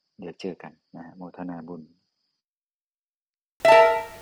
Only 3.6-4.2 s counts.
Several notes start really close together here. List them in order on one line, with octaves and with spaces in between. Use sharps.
E5 A5 A#4